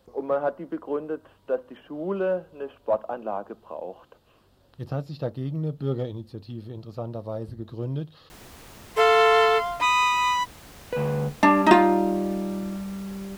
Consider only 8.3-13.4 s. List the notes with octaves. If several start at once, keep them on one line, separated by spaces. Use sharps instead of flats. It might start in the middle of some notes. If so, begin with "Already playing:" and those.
A4 F5 C6
B5 D#6
D2 B4
G3 D4 A5
D#4 F4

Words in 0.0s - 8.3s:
Und man hat die begründet, dass die Schule eine Sportanlage braucht. Jetzt hat sich dagegen eine Bürgerinitiative interessanterweise gegründet